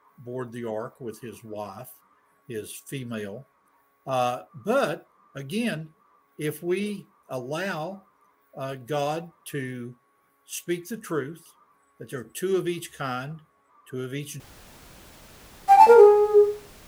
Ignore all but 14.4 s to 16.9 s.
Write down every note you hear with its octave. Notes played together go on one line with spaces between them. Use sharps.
G5
A5
A#4
G#4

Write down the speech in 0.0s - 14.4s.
board the ark with his wife, his female. Uh, but again, if we allow uh, God to speak the truth, that there are two of each kind, two of each